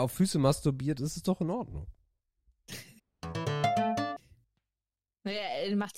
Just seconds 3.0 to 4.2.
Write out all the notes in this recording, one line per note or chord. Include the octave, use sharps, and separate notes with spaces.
E2
E3
D3
F5
A3
D4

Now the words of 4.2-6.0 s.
Naja, er macht